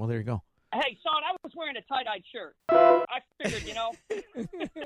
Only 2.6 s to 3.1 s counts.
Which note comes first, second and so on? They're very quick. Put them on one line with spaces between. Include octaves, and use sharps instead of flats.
E5 F4 B4